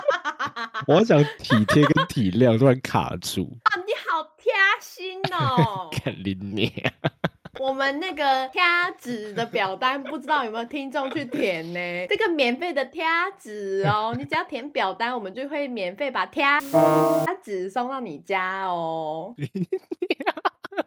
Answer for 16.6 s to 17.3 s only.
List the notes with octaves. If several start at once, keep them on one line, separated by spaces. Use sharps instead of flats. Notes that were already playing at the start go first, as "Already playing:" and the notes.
Already playing: C#4
D#3 E3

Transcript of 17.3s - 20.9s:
纸送到你家哦。